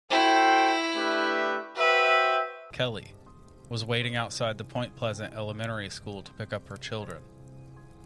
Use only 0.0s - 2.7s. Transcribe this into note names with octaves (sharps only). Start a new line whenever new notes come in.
E4 F#4 A4 C5 G5
A3 D4 G4 B4 E5
F#4 B4 C5 E5 G5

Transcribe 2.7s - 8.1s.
Kelly was waiting outside the Point Pleasant Elementary School to pick up her children.